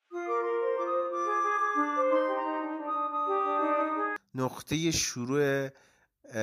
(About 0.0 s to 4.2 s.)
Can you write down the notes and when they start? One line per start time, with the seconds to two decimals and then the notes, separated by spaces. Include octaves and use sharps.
0.10 F4 D#6
0.27 A#4 D6
0.44 A#4 C6
0.60 C5 C6
0.77 F4 D6
0.85 D#6
0.94 F4
1.10 F4 D6
1.26 G#4
1.44 G#4
1.60 G#4
1.77 D4
1.94 C5
2.10 D#4 C6
2.27 G4
2.35 A#5
2.43 D#4
2.60 D4
2.77 D4
2.85 D#6
2.93 D4
3.10 D4 D#6
3.27 G4
3.44 D4
3.60 D#4
3.77 D#4
3.93 G#4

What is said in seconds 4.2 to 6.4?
نقطه شروع